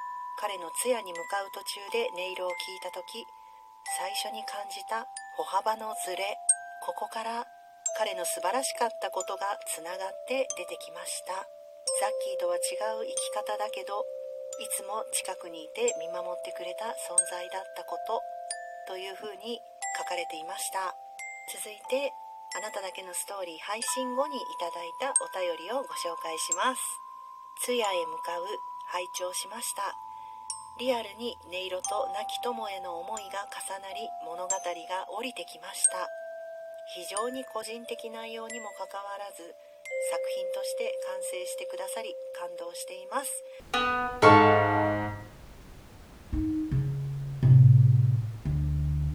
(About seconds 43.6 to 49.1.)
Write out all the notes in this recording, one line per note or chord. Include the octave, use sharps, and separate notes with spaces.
B3
G#2 A4 F5 C#6
D#4
C#3
A2 C3
D2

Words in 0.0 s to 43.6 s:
彼の通夜に向かう途中で音色を聞いた時最初に感じた歩幅のズレここから彼の素晴らしかったことがつながって出てきました。ザッキーとは違う生き方だけどいつも近くにいて見守ってくれた存在だったことというふうに書かれていました。続いてあなただけのストーリー配信後にいただいたお便りをご紹介します。通夜へ向かう拝聴しました。リアルに音色と亡き友への思いが重なり物語が降りてきました。非常に個人的内容にもかかわらず作品として完成してくださり感動しています。